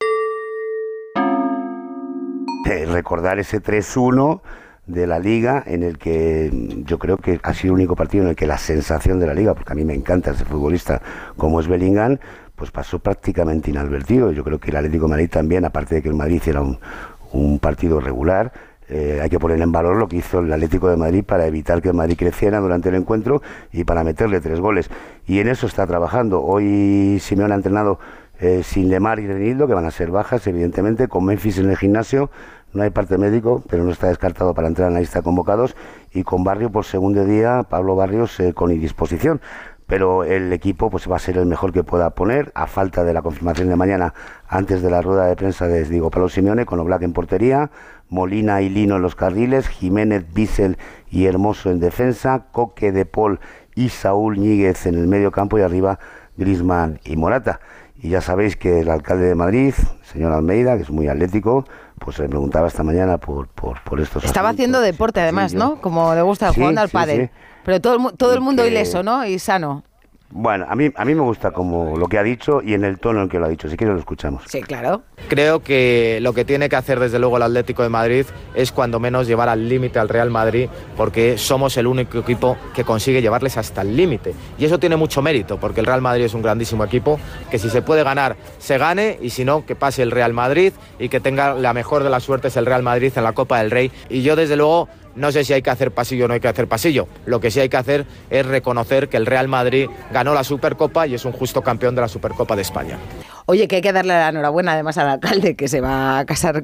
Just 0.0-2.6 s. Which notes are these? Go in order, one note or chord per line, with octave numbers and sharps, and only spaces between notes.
A4 A#6
G#3 C4 C#4 F4
A#5